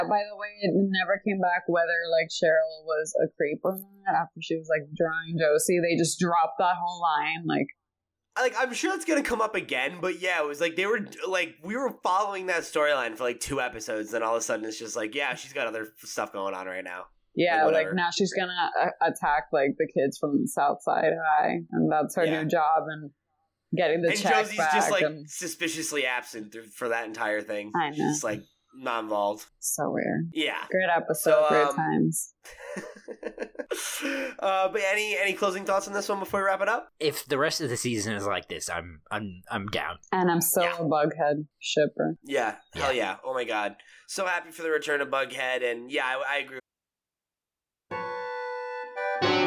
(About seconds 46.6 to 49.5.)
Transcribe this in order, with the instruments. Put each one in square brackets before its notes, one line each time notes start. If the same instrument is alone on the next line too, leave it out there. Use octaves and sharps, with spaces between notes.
[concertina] B4 A5 [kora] C#5
[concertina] B4 D5 G5
[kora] C4 D4 G4 [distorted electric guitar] F#4 C#5 [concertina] E5